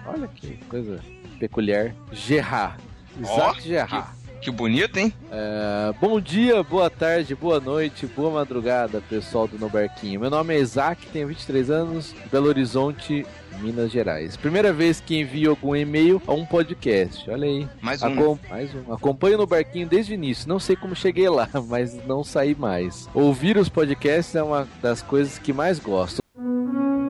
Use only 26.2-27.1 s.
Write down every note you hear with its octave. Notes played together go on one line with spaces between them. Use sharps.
B3
C#4